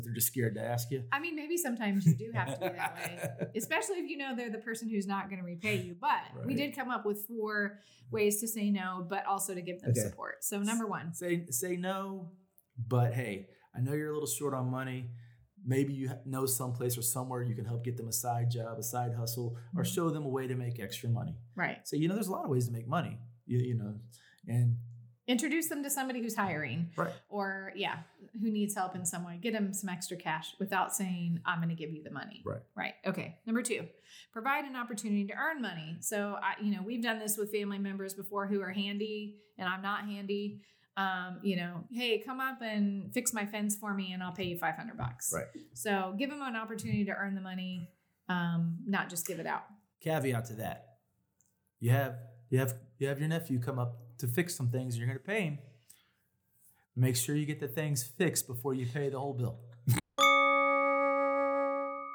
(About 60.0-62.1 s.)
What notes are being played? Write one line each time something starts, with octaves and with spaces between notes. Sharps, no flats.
C#4 D6 D#6 C#7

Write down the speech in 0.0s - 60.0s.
they're just scared to ask you. I mean, maybe sometimes you do have to be that way, especially if you know they're the person who's not going to repay you. But we did come up with four ways to say no, but also to give them Okay. support. So, number one, say say no, but hey, I know you're a little short on money. Maybe you know someplace or somewhere you can help get them a side job, a side hustle, or Mhm. show them a way to make extra money. right? So you know, there's a lot of ways to make money. You, you know, and Introduce them to somebody who's hiring. right, or yeah, who needs help in some way. Get them some extra cash without saying, I'm going to give you the money. Right. Right. Okay. Number two, provide an opportunity to earn money. So, I, you know, we've done this with family members before who are handy and I'm not handy. Um, you know, hey, come up and fix my fence for me and I'll pay you 500 bucks. Right. So give them an opportunity to earn the money, um, not just give it out. caveat to that. You have you have you have your nephew come up to fix some things. You're going to pay him. Make sure you get the things fixed before you pay the whole bill.